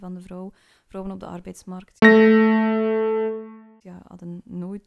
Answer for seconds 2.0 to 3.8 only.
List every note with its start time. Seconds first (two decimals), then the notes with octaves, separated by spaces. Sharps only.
2.02 A3 A#6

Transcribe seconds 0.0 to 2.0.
van de vrouw. Vrouwen op de arbeidsmarkt